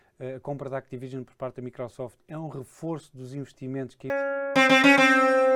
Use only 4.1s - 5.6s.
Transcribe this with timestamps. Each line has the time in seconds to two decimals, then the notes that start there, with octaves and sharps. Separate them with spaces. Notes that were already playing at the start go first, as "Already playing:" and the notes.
Already playing: C#4
4.56 C4
4.69 C4
4.84 C#4
4.98 C4